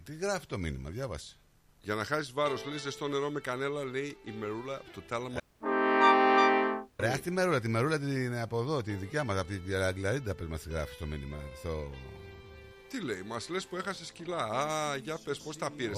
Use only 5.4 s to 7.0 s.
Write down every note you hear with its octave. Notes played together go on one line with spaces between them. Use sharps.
A3 C4 D#4 G4
A#5 D6
A#5 D6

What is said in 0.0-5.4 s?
Τι γράφει το μήνυμα, διάβασε. Για να χάσεις βάρος, λέει ζεστό νερό με κανέλα, λέει η μερούλα από το τάλαμα.